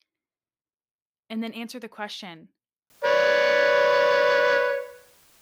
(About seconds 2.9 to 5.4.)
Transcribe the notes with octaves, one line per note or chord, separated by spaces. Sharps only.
B4 C#5 D5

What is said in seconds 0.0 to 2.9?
And then answer the question